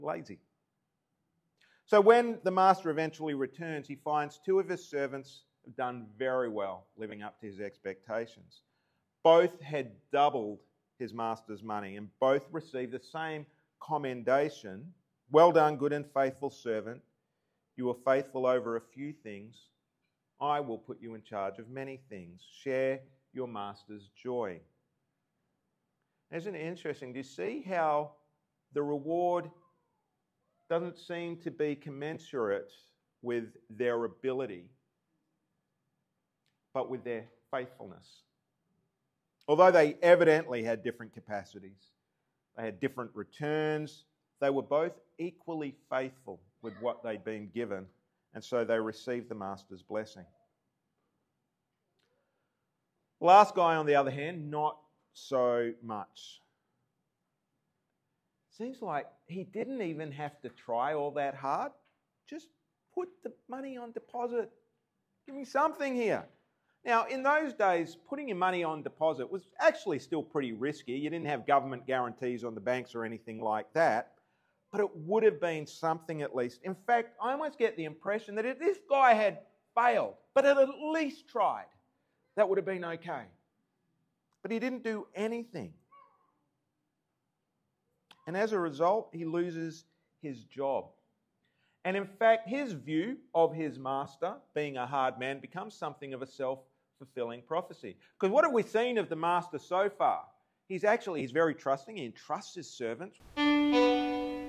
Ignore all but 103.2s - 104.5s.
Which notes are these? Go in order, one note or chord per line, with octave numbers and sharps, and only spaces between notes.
D4
B3